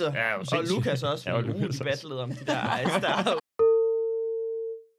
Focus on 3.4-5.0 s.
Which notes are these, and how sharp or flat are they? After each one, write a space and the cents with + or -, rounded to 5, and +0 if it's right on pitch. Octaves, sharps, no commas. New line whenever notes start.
A4 +45